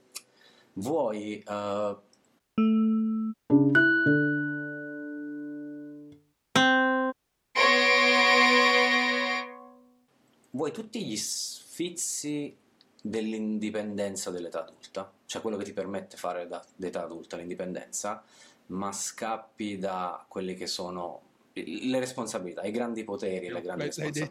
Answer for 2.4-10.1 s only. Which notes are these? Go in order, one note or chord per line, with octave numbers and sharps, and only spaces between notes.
A3
C#3 D4
E4 F#6
D3
C4
B3 C#5 C6 A#6 D7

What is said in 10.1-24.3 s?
vuoi tutti gli sfizi dell'indipendenza dell'età adulta, cioè quello che ti permette fare da, d'età adulta l'indipendenza, ma scappi da quelle che sono le responsabilità, i grandi poteri le grandi l'hai, responsabilità.